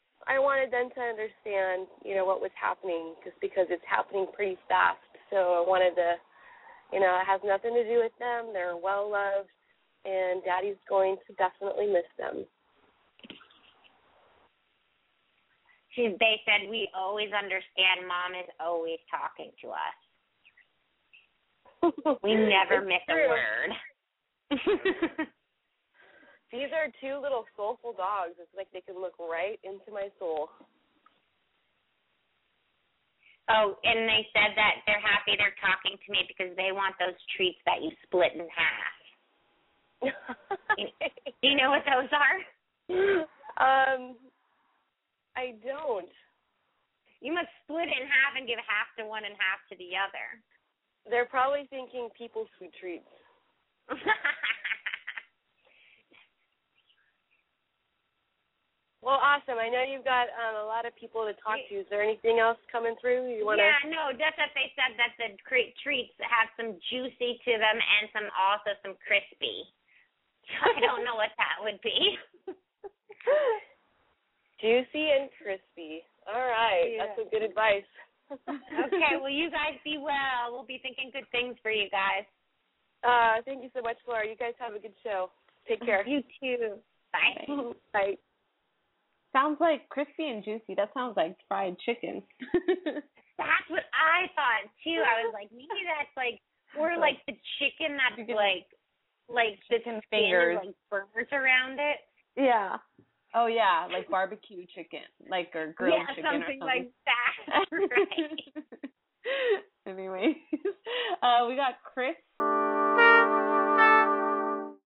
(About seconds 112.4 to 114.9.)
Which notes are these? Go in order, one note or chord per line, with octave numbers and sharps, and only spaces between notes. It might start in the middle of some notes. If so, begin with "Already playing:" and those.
Already playing: A3 D4 G4
A#4
A4